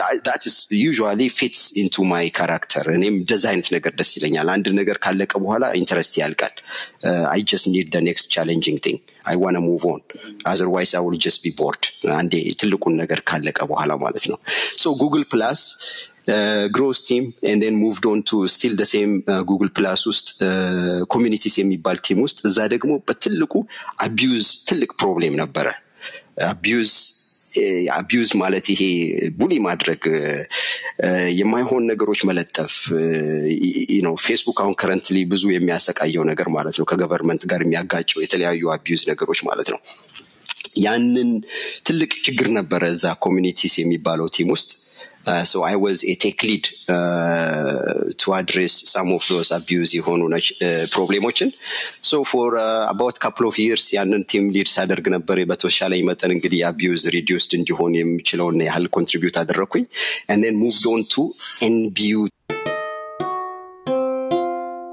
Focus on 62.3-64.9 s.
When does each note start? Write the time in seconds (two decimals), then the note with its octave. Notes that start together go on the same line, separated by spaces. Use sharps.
62.50 A4
62.66 D#5
63.20 F#4
63.87 C4
64.31 F4